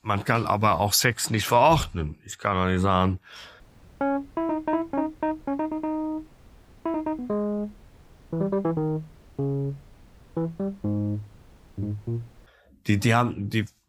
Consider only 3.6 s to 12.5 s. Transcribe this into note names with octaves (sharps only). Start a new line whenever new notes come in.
C#4
E4
D#4
D#4
E4
C#4
D#4
D#4
C#4
D#4
D#4
D#4
E4
D#4
D#4
B3
G#3
E3
G3
G3
E3
D#3
C#3
E3
G3
G#2
G2
G#2
A#2